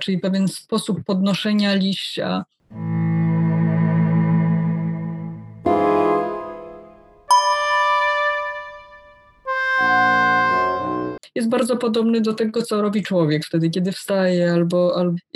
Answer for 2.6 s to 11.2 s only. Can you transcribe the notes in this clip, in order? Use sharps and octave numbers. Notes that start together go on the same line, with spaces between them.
A2 E3
G#2 E3 F4 G#4 F5 C6
D5 B5
C5
A#1 F#5
F#2
B1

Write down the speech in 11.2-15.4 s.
jest bardzo podobny do tego, co robi człowiek wtedy, kiedy wstaje, albo, albo